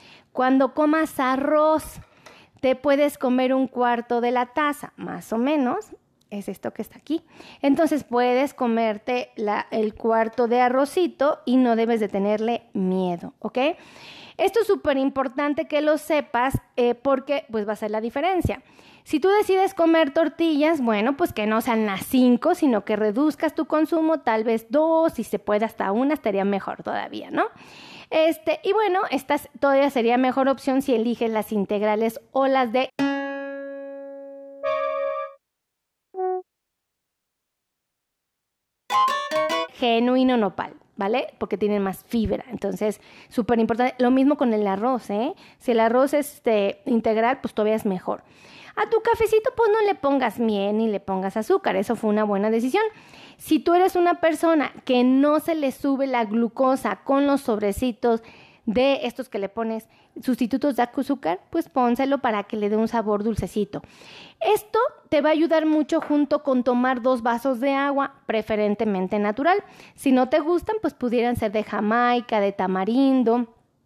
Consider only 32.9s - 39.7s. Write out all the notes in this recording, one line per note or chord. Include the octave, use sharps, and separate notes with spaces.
C#4
C#5 D#5 D6
F#4
B4 G#5 C6
C#5 D5
D#4 C#6
E4 B4 C#6